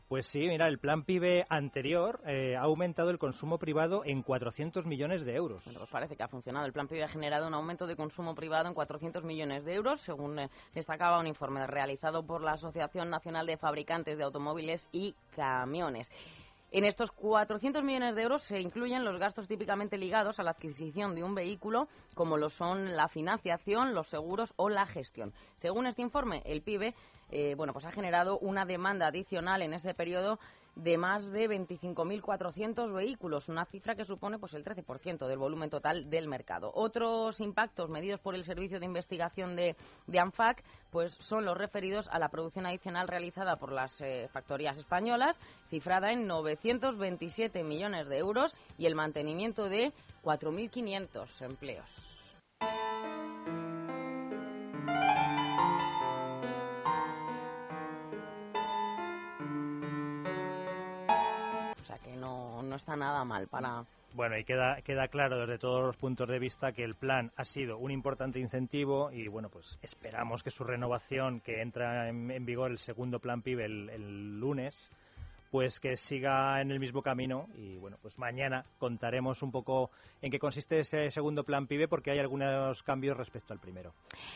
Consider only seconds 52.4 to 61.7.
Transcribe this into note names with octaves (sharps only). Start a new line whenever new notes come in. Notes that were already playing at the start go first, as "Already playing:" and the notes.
A3 A5 B5
D#4
E3
C4
G#3
D3
F5
F#5
G5
G#5
D3 G5 A5
A5 B5
F3 A#5 C6
A5 B5
C3
B3
D#3 A#5 C6
B3
D#3
G#3
G#3 A5 B5
F4
D3
D3
F#3
F#3
A3 G#5 A#5
A3